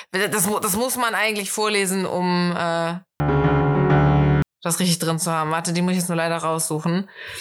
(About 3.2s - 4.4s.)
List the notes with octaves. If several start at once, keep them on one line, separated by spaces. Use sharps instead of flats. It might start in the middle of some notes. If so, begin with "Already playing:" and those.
Already playing: D2
C#3
D2
D2
F#3
D2
F#3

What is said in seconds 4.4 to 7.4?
das richtig drin zu haben. Warte, die muss ich jetzt nur leider raussuchen.